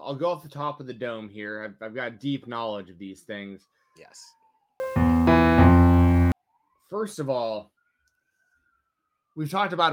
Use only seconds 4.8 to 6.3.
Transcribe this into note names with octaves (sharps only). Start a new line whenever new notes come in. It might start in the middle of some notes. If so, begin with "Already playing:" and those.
Already playing: C5
E2
E3
F2